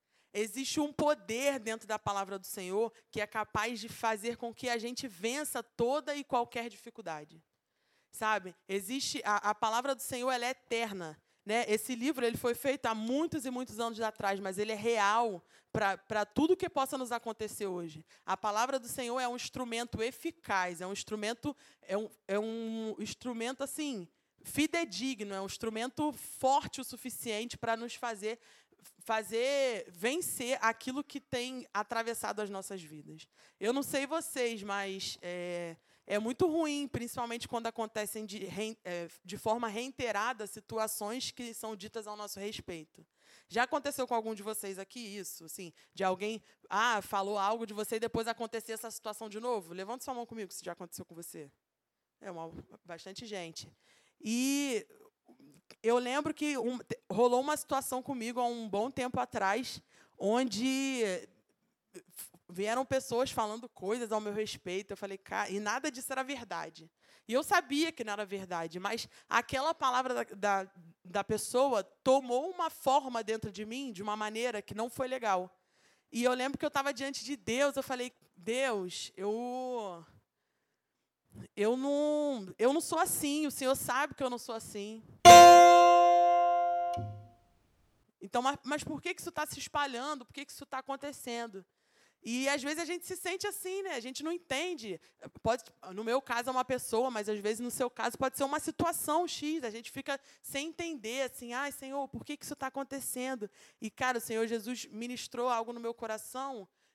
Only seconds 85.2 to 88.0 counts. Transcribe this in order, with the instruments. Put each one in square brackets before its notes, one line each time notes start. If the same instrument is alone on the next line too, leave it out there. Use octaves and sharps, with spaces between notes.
[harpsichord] F4 C5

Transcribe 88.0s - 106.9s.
Então, mas, mas por que, que isso está se espalhando? Por que, que isso está acontecendo? E às vezes a gente se sente assim, né? A gente não entende. Pode, no meu caso é uma pessoa, mas às vezes no seu caso pode ser uma situação X. A gente fica sem entender, assim, ai, Senhor, por que, que isso está acontecendo? E, cara, o Senhor Jesus ministrou algo no meu coração